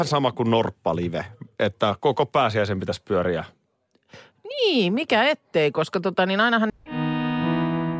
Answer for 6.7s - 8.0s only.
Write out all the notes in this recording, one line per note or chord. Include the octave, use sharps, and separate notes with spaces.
D#3 B3 D#4
E3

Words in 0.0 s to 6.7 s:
sama kuin Norppa-live, että koko pääsiäisen pitäisi pyöriä. Niin, mikä ettei, koska tota, niin ainahan